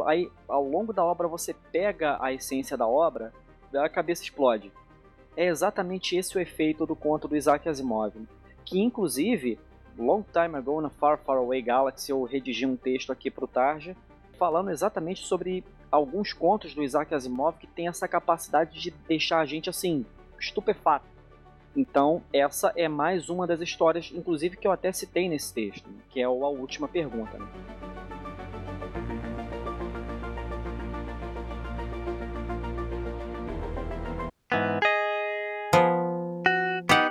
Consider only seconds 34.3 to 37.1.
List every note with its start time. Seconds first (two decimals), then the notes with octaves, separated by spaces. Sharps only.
34.52 G#2 E3 B3
34.82 G#4 D#5
35.73 F3 B3
36.46 F#4
36.89 B3 D#4 G4 F#5